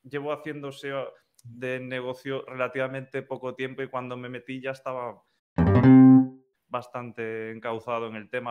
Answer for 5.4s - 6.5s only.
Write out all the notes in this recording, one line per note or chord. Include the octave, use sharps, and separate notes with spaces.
E2
G2
B2
C3